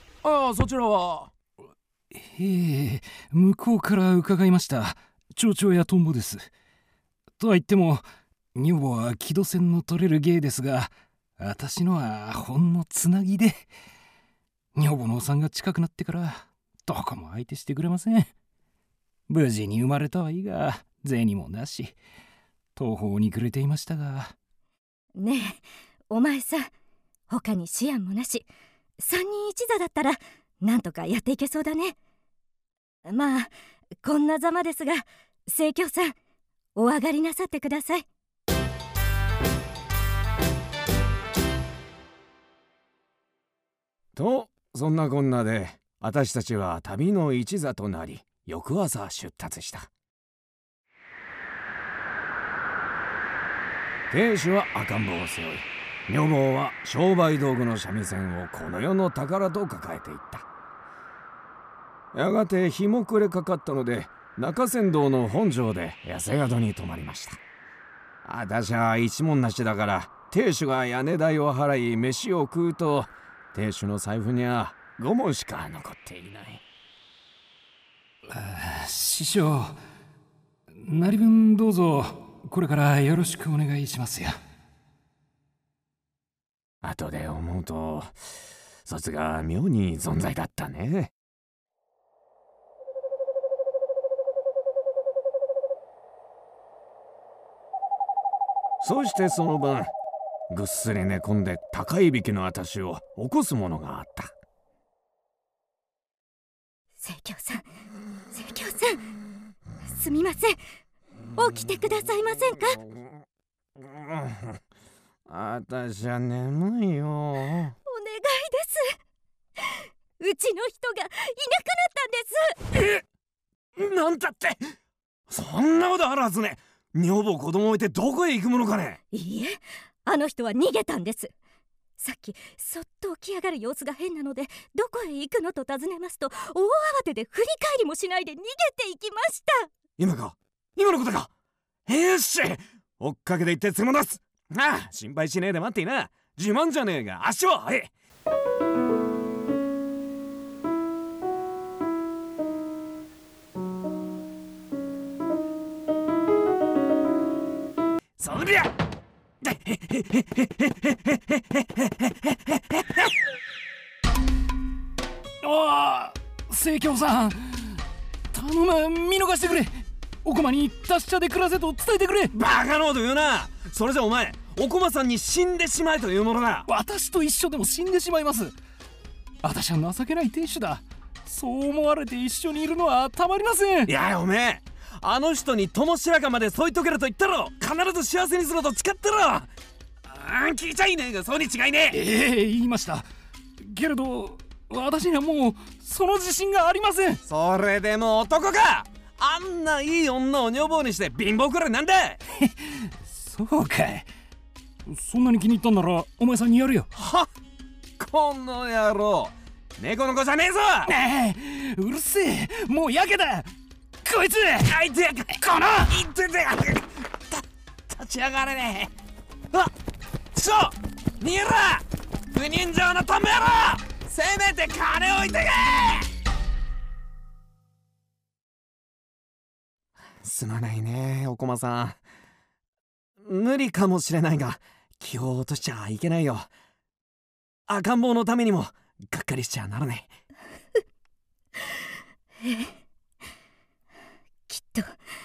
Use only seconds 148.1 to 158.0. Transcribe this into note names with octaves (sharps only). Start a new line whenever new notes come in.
D#5
C#5
B4
E4
B3
A3
C#4
E4
F#4
E4
D#4
F#3
D#4
C#4
E4
D#4
D#4
E4
G#4
F#4
D#4
C#4
D#4
E4
E4